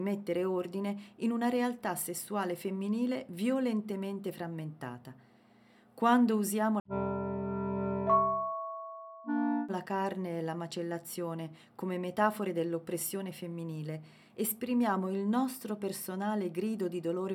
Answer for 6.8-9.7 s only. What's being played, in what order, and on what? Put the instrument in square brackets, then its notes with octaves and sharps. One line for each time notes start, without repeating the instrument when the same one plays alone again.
[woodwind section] F2 C3 G3
[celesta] E5 C#6
[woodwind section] A#3 D4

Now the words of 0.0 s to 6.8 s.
mettere ordine in una realtà sessuale femminile violentemente frammentata. Quando usiamo